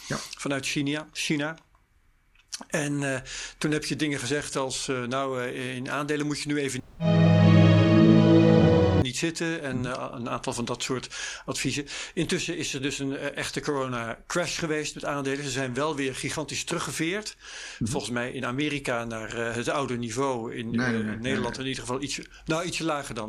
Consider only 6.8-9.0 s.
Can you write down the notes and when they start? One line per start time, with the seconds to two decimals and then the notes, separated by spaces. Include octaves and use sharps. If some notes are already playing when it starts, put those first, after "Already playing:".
6.98 G#2 E3 D#5
7.37 C#5
7.74 A2 E3 D#5
8.13 B4
8.51 F#2 D#3 F#3 B4